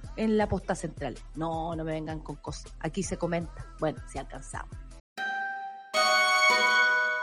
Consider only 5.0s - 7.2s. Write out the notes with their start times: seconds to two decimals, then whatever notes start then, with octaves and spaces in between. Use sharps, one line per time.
5.18 G5
5.94 D#5 F#5 C#6
6.50 B4 D#5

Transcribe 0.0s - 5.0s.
en la posta central? No, no me vengan con cosas. Aquí se comenta. Bueno, si alcanzamos.